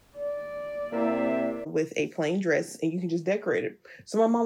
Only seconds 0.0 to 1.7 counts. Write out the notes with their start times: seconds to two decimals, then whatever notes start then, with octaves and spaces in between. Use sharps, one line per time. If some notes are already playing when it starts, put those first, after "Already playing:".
0.17 D5
0.92 C3 A#3 E4 A#4 E5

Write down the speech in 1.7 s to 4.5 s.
with a plain dress and you can just decorate it. So my mom